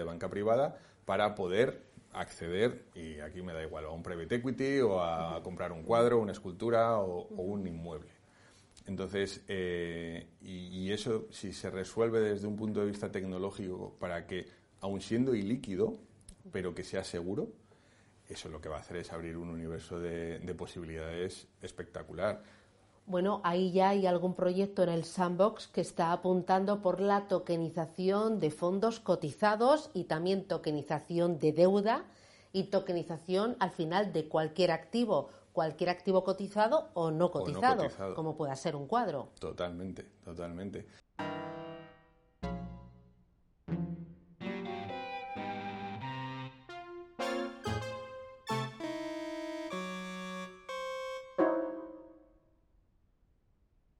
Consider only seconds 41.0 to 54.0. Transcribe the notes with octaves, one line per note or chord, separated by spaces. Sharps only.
G2 D#3 E3
B1 F3 G#4 C#5 F5 B5
E2 C#3 E3 F3
A#2 F#3 G3
G2 F#3 F5 G5
C4 B4
G#2 G3 B3 D#4
C3 A#5
F4
A#3 C4 F4 C#5 F6 A6
F2 A2 G#4 G6
C5
C3 A3 A4 A5 C#6 A6
D#4 E4
F#3 C#5 D6
C5 C#6
D#4 E4 F#4 C5 C#5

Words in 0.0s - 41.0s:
banca privada para poder acceder, y aquí me da igual, a un private equity o a comprar un cuadro, una escultura o un inmueble. Entonces, eh, y, eso, si se resuelve desde un punto de vista tecnológico para que, aun siendo ilíquido, pero que sea seguro, eso lo que va a hacer es abrir un universo de, posibilidades espectacular. Bueno, ahí ya hay algún proyecto en el sandbox que está apuntando por la tokenización de fondos cotizados y también tokenización de deuda y tokenización al final de cualquier activo, cualquier activo cotizado o no cotizado, como pueda ser un cuadro. Totalmente, totalmente.